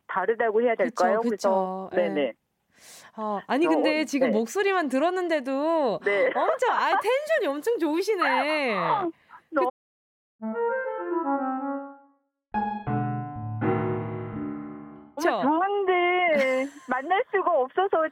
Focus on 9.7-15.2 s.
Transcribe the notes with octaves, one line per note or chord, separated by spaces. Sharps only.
A3
A#4
C5
A4
F4
E4
C#4
C4
C#4
G#3 A3 G#5
B2 D3 G#3
A2
D2 B2 D#3
A3 D4